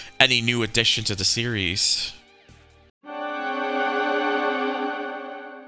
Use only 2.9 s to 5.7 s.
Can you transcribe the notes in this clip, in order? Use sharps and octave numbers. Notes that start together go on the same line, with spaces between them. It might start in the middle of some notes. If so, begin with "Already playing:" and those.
C4 D4 G#4 C#5 F#5 G5